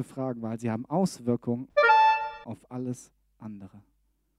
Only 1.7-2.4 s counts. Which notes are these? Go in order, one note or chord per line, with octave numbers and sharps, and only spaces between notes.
D5
A#4
A5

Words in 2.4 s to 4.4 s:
auf alles andere.